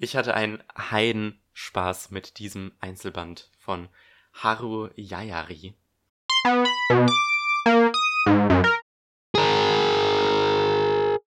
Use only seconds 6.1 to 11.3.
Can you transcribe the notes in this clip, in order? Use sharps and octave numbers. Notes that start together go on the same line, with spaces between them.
C6
B3
B5
B2
D6
A#3
D#6
G#2
F#2
A#4
G#4 A#4